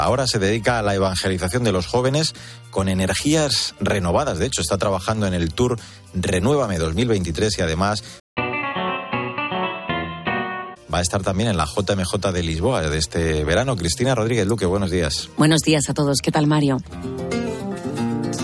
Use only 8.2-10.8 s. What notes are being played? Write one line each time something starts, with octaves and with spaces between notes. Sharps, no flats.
B2 D4
D4
C#4
F#3 A3
C4
B2 C#4
D4
F#3 A3
E4
E2 F4
B2 G3 A#3 F#4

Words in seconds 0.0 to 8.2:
Ahora se dedica a la evangelización de los jóvenes con energías renovadas. De hecho, está trabajando en el Tour Renuévame 2023 y además